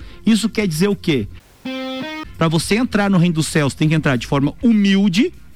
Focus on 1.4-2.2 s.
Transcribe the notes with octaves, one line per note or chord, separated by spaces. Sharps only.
C4
D#4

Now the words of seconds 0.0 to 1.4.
Isso quer dizer o quê?